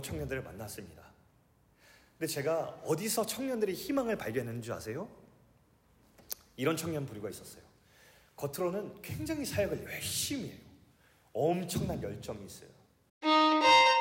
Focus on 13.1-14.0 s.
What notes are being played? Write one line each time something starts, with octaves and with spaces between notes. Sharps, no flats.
D#4
C5 A#5